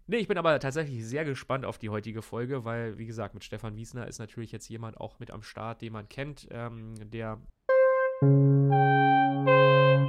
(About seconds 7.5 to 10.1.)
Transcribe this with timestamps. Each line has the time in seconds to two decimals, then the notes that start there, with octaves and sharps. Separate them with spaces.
7.69 C5
8.22 C#3
8.72 G5
9.47 C5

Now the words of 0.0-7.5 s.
Nee, ich bin aber tatsächlich sehr gespannt auf die heutige Folge, weil, wie gesagt, mit Stefan Wiesner ist natürlich jetzt jemand auch mit am Start, den man kennt, ähm, der